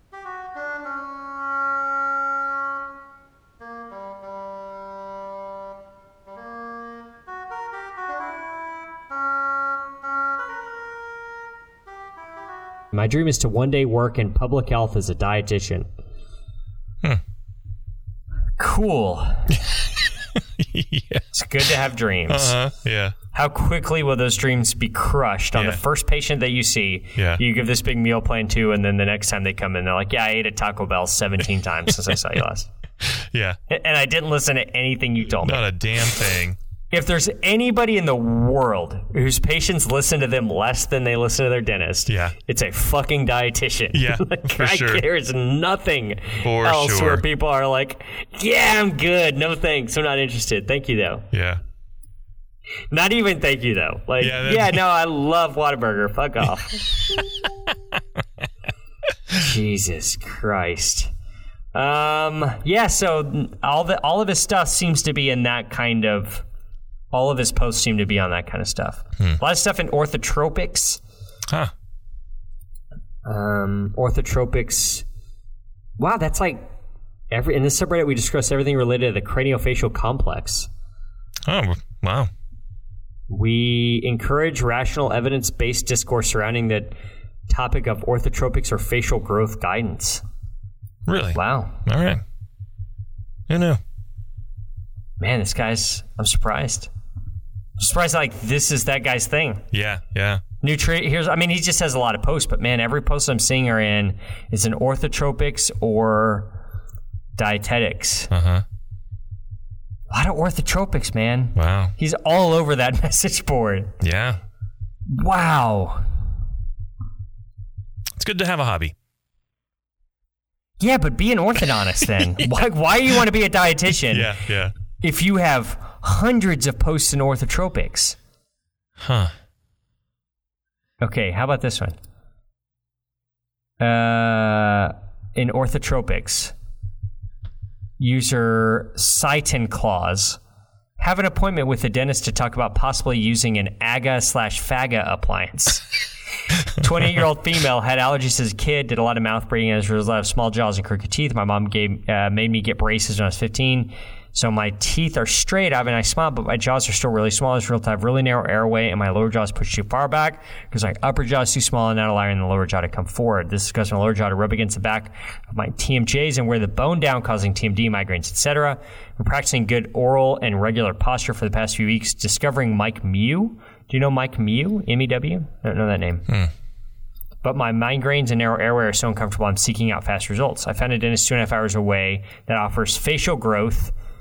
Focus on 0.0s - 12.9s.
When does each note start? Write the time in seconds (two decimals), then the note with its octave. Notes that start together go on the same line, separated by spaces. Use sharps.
0.13 G4
0.25 F#4
0.55 D4
0.85 C#4
3.60 A#3
3.91 G3
4.22 G3
6.26 G3
6.36 A#3
7.27 F#4
7.51 A#4
7.73 G4
7.97 F#4
8.08 D4
8.19 E4
9.10 C#4
10.03 C#4
10.39 B4
10.49 A#4
11.87 G4
12.17 E4
12.36 G4
12.47 F#4